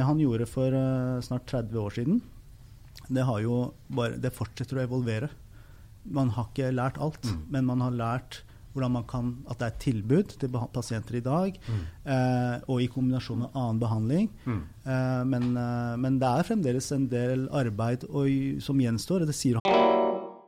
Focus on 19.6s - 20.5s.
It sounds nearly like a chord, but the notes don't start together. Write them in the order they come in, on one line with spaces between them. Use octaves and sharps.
G3 F#3 A#3 E4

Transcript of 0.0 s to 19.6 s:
han gjorde for snart 30 år siden, det, bare, det, fortsetter å evolvere. Man har ikke lært alt, mm. men man har lært hvordan man kan, at det er et tilbud til pasienter i dag, mm. eh, og i kombinasjon med annen behandling. Mm. Eh, men, eh, men, det er fremdeles en del arbeid og, som gjenstår, og det sier